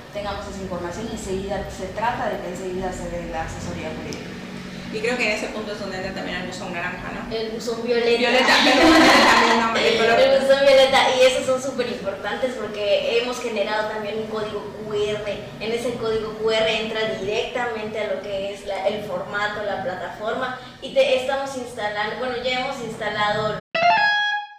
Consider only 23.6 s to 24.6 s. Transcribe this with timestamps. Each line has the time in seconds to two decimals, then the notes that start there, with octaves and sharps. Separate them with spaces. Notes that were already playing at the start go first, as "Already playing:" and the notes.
23.75 E5
23.83 F5
23.90 A5
23.97 G#5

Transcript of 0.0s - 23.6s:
tengamos esa información y enseguida se trata de que enseguida se dé la asesoría jurídica. Y creo que en ese punto es donde entra también el buzón naranja, ¿no? El buzón violeta. Violeta, no, el, el buzón violeta. Y esos son súper importantes porque hemos generado también un código QR. En ese código QR entra directamente a lo que es el formato, la plataforma y te estamos instalando, bueno, ya hemos instalado